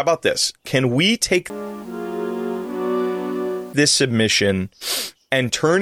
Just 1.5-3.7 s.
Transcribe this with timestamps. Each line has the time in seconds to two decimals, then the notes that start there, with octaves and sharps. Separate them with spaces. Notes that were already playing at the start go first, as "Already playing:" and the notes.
Already playing: G#3 D4 F4
1.88 F#3 A#3 F4 G#4
2.69 F#3 B3 D4 F#4 D5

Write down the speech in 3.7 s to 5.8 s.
this submission and turn